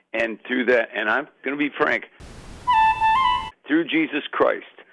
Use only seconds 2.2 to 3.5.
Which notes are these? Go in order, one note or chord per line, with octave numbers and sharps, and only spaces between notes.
B5
A5
A5
C6
B5